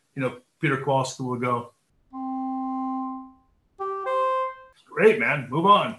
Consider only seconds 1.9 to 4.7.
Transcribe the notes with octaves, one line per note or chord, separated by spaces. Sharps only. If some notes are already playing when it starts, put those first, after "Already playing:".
C4
G4
C5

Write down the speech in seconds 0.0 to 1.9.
you know Peter Kowalski will go,